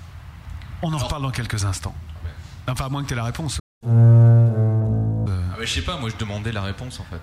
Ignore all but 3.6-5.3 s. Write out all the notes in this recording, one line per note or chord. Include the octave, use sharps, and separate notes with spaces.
A#2
A2
A1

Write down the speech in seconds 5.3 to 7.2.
euh. Ah, mais je sais pas, moi je demandais la réponse en fait.